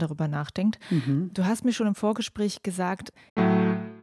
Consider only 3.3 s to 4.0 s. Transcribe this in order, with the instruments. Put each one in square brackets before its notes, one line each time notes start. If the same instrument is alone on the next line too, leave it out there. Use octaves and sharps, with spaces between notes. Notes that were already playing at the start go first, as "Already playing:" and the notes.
[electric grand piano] A2 F#3 A3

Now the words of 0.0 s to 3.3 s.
darüber nachdenkt. Mhm. Du hast mir schon im Vorgespräch gesagt,